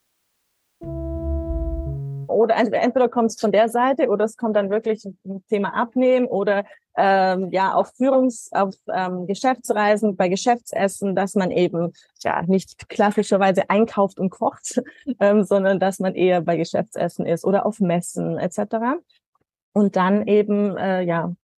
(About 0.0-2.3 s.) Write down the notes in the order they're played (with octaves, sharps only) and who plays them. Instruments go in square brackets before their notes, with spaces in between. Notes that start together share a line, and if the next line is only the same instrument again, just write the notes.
[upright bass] C#2 [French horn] E4
[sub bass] D2
G#1
C#3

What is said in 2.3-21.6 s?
Oder entweder, kommt es von der Seite oder es kommt dann wirklich ein Thema Abnehmen oder ähm, ja auf Führungs-, auf ähm, Geschäftsreisen, bei Geschäftsessen, dass man eben ja nicht klassischerweise einkauft und kocht, ähm, sondern dass man eher bei Geschäftsessen ist oder auf Messen etc. Und dann eben ja, ja